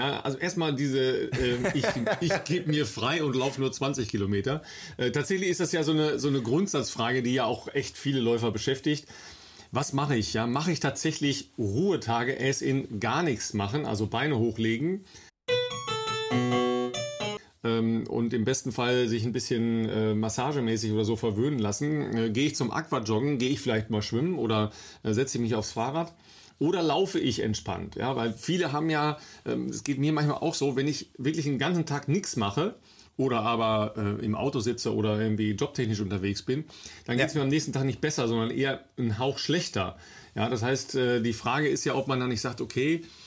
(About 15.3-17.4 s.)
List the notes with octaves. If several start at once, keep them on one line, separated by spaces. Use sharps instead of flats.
B4
C#6
A4
A4
B2
B2
D5
G#3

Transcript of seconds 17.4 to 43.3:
ähm, und im besten Fall sich ein bisschen äh, massagemäßig oder so verwöhnen lassen. Äh, gehe ich zum Aquajoggen, gehe ich vielleicht mal schwimmen oder äh, setze ich mich aufs Fahrrad oder laufe ich entspannt? Ja, weil viele haben ja, ähm, es geht mir manchmal auch so, wenn ich wirklich den ganzen Tag nichts mache, oder aber äh, im Auto sitze oder irgendwie jobtechnisch unterwegs bin, dann geht es mir am nächsten Tag nicht besser, sondern eher ein Hauch schlechter. Ja, das heißt, äh, die Frage ist ja, ob man dann nicht sagt, okay,